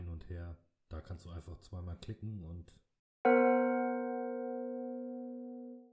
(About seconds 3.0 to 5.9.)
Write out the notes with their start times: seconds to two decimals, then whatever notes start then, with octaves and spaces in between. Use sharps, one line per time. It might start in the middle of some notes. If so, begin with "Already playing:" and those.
3.25 B3 A#4 C5 F#5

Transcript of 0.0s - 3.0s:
hin und her. Da kannst du einfach zweimal klicken und